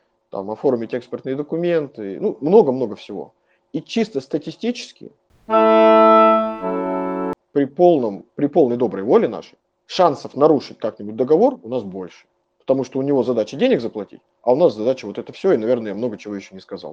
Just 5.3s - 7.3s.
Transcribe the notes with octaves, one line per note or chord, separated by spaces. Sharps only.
A3 E4 A4 E5
F#3 C#4 E4 A4